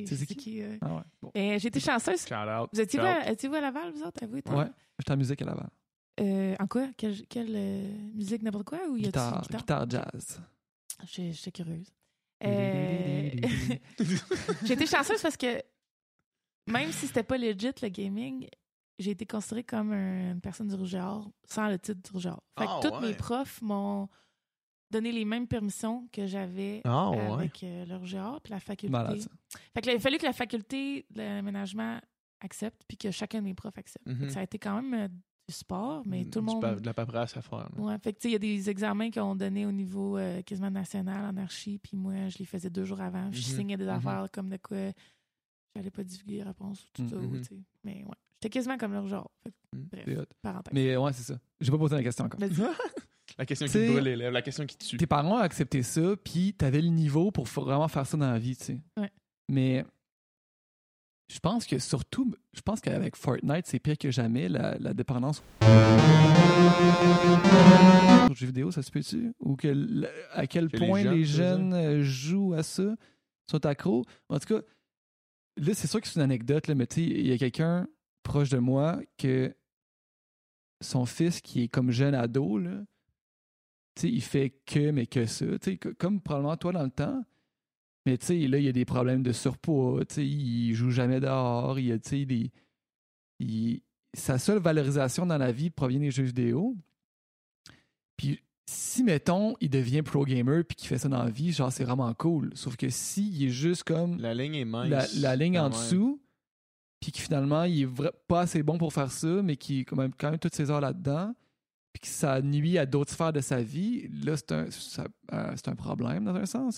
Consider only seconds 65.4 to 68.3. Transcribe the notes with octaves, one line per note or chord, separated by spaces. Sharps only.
A2
D#3
F3
G3
F#3
F3
F#3
B3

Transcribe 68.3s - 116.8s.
aux jeux vidéo, ça se peut-tu? Ou que à quel Que les point jeunes, les jeunes euh, jouent à ça, sont accros? En tout cas, là, c'est sûr que c'est une anecdote, là, mais tu sais, il y a quelqu'un proche de moi que son fils qui est comme jeune ado, là, il fait que, mais que ça. Comme probablement toi dans le temps. Mais tu sais, là, il y a des problèmes de surpoids. Tu sais, il joue jamais dehors. Il y a, des. il- Sa seule valorisation dans la vie provient des jeux vidéo. Puis si, mettons, il devient pro gamer puis qu'il fait ça dans la vie, genre, c'est vraiment cool. Sauf que si il est juste comme La ligne est mince. la, la ligne en même. dessous, puis que finalement, il est pas assez bon pour faire ça, mais qui quand même, quand même toutes ses heures là-dedans, puis que ça nuit à d'autres sphères de sa vie, là, c'est un, ça- euh, c'est un problème dans un sens.